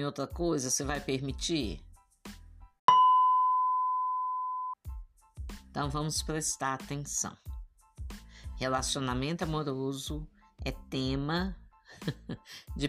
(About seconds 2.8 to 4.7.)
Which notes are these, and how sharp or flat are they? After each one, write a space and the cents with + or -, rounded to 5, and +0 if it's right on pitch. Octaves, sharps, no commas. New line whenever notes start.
B5 +40